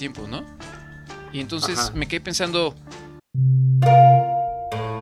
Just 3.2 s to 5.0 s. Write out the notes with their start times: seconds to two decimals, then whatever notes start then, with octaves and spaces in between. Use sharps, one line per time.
3.34 C3
3.82 F4 A#4
4.48 D#1
4.72 A2